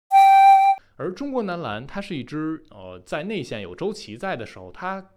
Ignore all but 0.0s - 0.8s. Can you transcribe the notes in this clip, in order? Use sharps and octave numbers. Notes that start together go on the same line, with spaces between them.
G5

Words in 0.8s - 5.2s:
而中国男篮它是一支呃在内线有周琦在的时候，他。